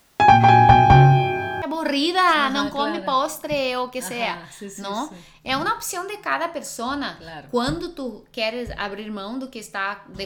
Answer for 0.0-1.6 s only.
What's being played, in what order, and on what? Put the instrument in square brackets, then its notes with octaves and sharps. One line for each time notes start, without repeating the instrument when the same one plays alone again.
[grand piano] G#5
[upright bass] A#2 [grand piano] G5
[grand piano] G5
G#5
[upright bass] B2 [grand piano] G5
[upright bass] C#3 [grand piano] G5